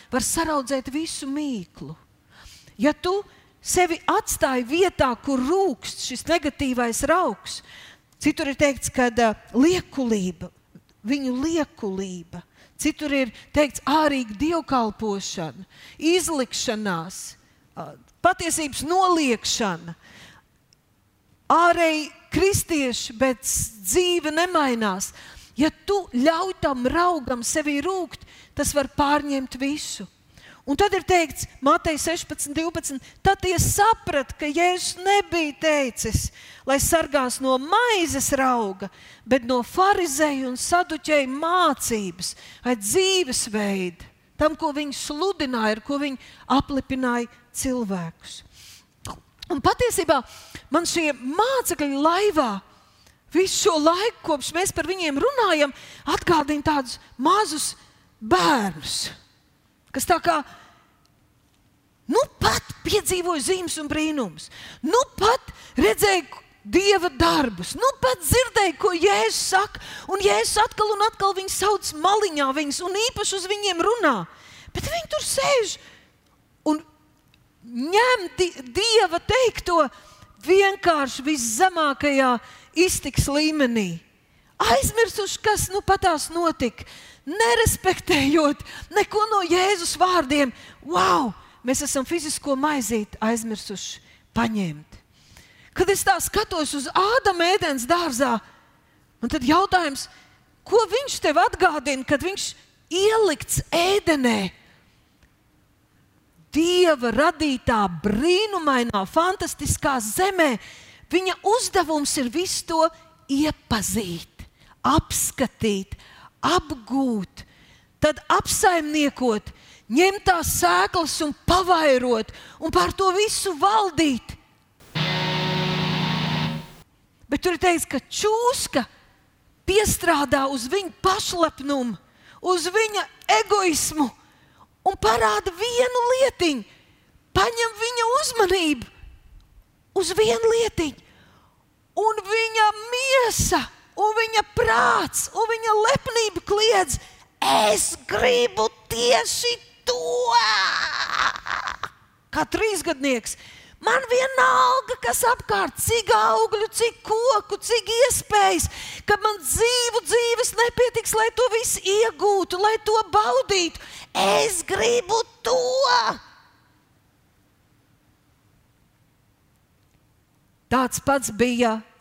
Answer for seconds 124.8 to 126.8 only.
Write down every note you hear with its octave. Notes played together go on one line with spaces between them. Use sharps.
D#2 F#3